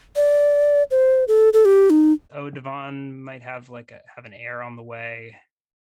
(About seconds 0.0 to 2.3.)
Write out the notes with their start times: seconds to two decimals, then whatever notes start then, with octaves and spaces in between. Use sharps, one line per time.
0.16 D5
0.91 C5
1.28 A4
1.53 A4
1.65 G4
1.90 D#4